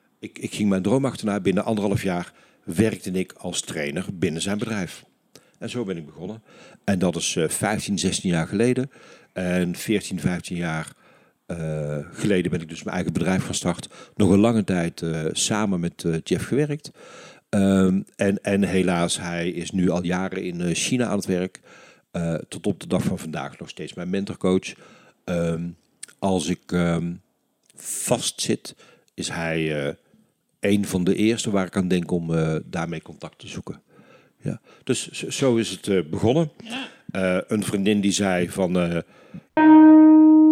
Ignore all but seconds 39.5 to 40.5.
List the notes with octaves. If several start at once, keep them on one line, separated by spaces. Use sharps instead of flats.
D#4